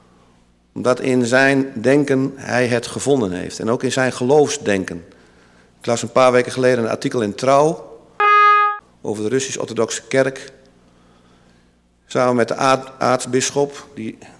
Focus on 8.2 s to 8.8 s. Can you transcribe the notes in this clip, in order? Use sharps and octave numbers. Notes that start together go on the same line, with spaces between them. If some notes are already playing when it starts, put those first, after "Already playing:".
Already playing: G#4